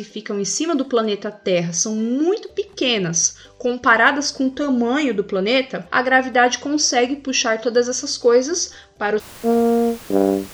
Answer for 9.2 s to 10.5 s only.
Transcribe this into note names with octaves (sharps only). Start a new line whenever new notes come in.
A#3
G2